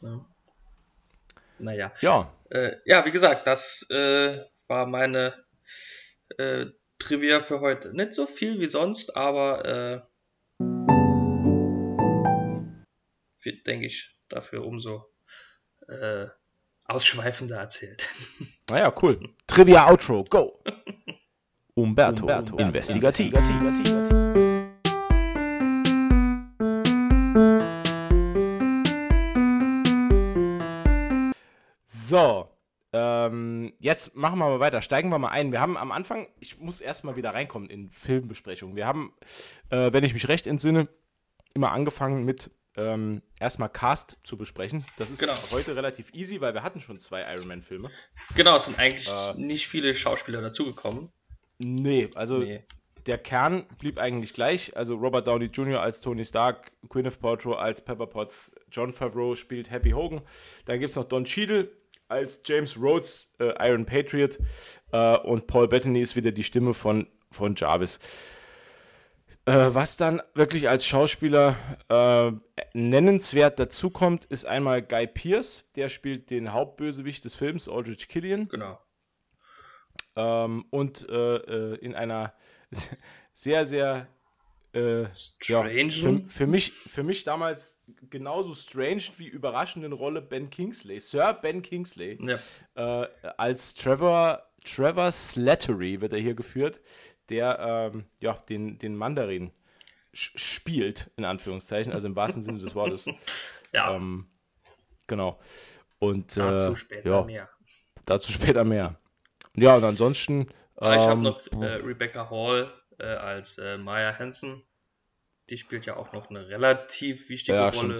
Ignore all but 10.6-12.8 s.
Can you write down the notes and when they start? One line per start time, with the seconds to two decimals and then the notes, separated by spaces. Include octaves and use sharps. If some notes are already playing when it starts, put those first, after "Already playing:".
Already playing: B2 F#3
10.88 F#1 E2 C#3 G3 B3 A5
11.43 G1 G2 D3 F#3
11.98 B1 A2 E3 G3 B3 A5
12.25 G5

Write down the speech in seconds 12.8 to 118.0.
wird, denke ich, dafür umso äh, ausschweifender erzählt. Naja, cool. Trivia Outro, go! Umberto, Umberto investigativ. investigativ. So, ähm, jetzt machen wir mal weiter. Steigen wir mal ein. Wir haben am Anfang, ich muss erstmal wieder reinkommen in Filmbesprechungen. Wir haben, äh, wenn ich mich recht entsinne, immer angefangen mit ähm, erstmal Cast zu besprechen. Das ist genau. heute relativ easy, weil wir hatten schon zwei Iron Man-Filme. Genau, es sind eigentlich äh, nicht viele Schauspieler dazugekommen. Nee, also nee. der Kern blieb eigentlich gleich. Also Robert Downey Jr. als Tony Stark, Gwyneth Paltrow als Pepper Potts, John Favreau spielt Happy Hogan. Dann gibt es noch Don Cheadle als James Rhodes, äh, Iron Patriot. Äh, und Paul Bettany ist wieder die Stimme von, von Jarvis. Äh, was dann wirklich als Schauspieler äh, nennenswert dazukommt, ist einmal Guy Pierce, der spielt den Hauptbösewicht des Films, Aldrich Killian. Genau. Ähm, und äh, äh, in einer sehr, sehr äh, strange. Ja, für, für, mich, für mich damals genauso strange wie überraschenden Rolle Ben Kingsley, Sir Ben Kingsley, ja. äh, als Trevor, Trevor Slattery wird er hier geführt, der ähm, ja, den, den Mandarin spielt, in Anführungszeichen, also im wahrsten Sinne des Wortes. ja. Ähm, genau. Und dazu äh, später ja, mehr. Dazu später mehr. Ja, und ansonsten. Ähm, ich habe noch äh, Rebecca Hall äh, als äh, Maya Hansen. Die spielt ja auch noch eine relativ wichtige ja, Rolle.